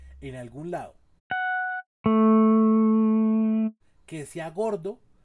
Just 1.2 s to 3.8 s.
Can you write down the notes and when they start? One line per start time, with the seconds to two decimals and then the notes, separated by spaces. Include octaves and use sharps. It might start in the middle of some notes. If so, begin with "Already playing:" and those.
1.31 F#5
2.06 A3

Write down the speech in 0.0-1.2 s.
en algún lado